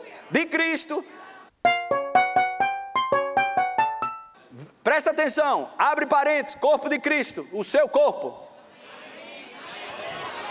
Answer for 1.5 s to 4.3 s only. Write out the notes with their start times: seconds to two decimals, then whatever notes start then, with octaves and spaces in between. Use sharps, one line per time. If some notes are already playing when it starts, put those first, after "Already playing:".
1.65 F5
1.91 C#5
2.15 F#5
2.36 F#5
2.60 G5
2.96 C6
3.12 C#5
3.37 G5
3.57 F#5
3.78 A5
4.02 E6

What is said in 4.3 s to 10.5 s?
presta atenção, abre parênteses, corpo de Cristo, o seu corpo.